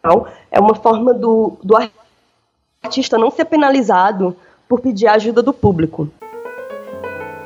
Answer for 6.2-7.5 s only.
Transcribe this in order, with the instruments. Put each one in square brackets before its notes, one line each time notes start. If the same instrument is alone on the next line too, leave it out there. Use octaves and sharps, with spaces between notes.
[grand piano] A4
A#4
B4
C5
G#3 C#5
C5
F#2
B4
D#3
A4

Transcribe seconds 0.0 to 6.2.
É uma forma do, do artista não ser penalizado por pedir a ajuda do público.